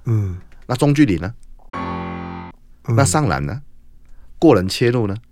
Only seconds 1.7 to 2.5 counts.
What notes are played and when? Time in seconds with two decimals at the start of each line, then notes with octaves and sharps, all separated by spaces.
1.73 F1 F2 C#6